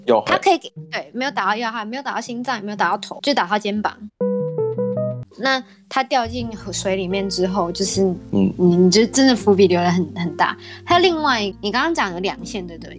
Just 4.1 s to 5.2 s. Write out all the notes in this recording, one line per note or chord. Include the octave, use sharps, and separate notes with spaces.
G3 B4
D#3
B2 A4
G3 B4
B2 D#5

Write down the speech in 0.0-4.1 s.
他可以给对，没有打到要害，没有打到心脏，也没有打到头，就打到肩膀。